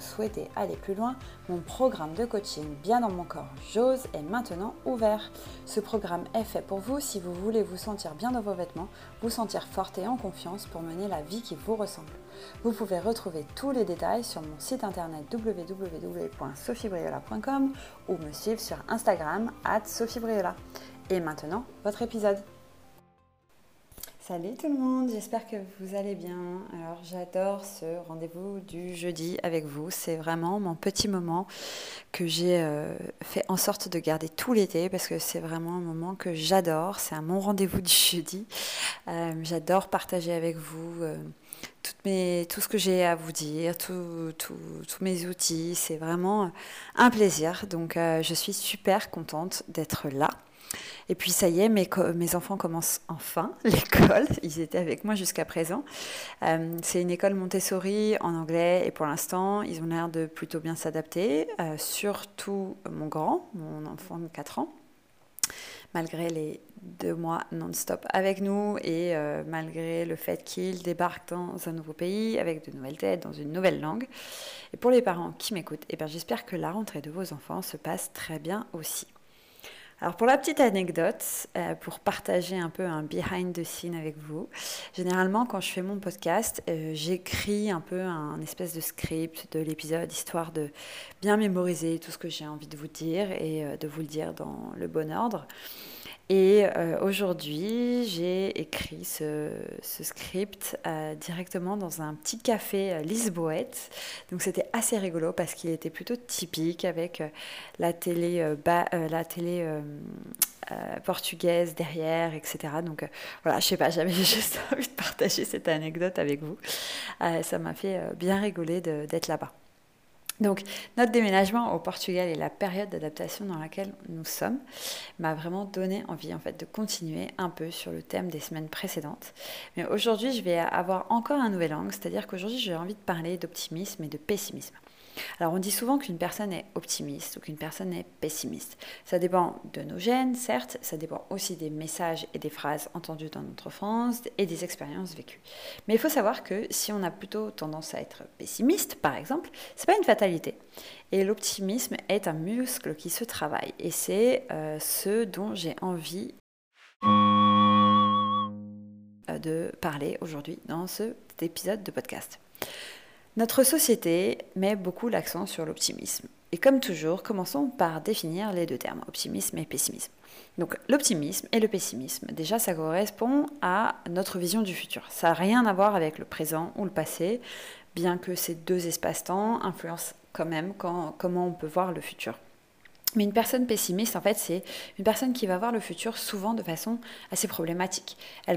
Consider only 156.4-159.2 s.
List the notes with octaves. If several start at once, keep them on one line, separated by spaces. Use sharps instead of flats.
G#2 C#6